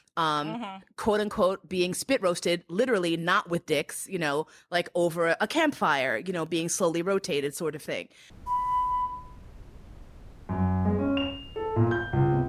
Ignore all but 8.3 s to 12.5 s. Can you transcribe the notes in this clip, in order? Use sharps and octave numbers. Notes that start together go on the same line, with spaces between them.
B5
F#2
G#3
C#4
F7
A4
A#2
G6
C#2
C3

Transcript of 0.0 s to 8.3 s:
um, quote unquote, being spit roasted, literally not with dicks, you know, like over a campfire, you know, being slowly rotated sort of thing.